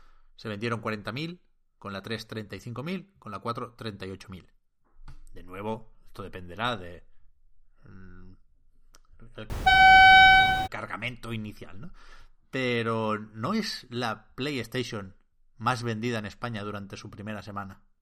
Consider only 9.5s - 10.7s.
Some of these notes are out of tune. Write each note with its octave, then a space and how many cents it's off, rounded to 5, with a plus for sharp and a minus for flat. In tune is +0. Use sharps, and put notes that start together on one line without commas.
F#5 +45